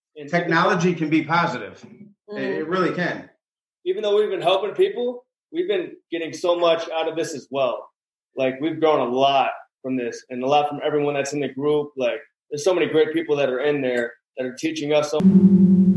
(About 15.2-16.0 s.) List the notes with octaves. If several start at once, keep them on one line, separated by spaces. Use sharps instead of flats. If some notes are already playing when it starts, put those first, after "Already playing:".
Already playing: F#3 G3
F3